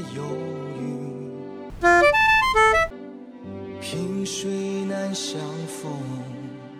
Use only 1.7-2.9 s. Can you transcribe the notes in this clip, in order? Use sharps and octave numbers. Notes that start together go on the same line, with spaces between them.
F4
D5
A5
A5
C6
A4
E5